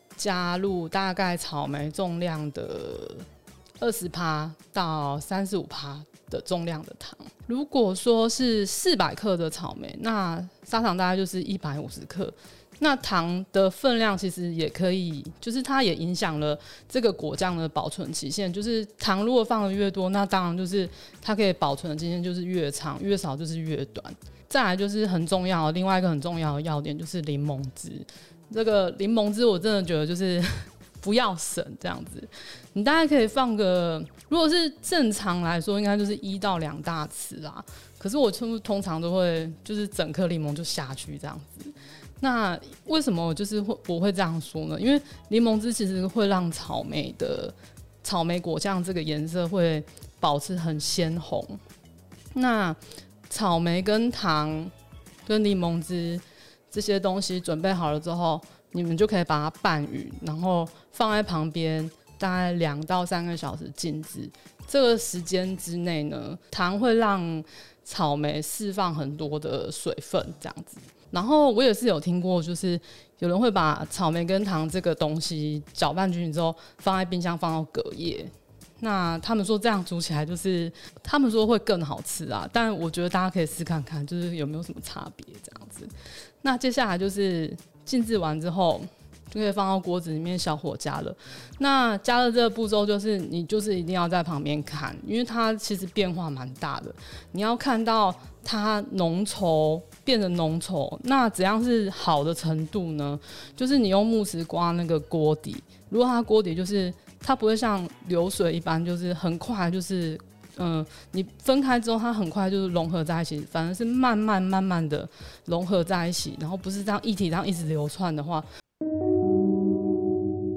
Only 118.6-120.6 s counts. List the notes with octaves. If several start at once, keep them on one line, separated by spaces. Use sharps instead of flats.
D#4
F#4
G3
G3
D#4
F#4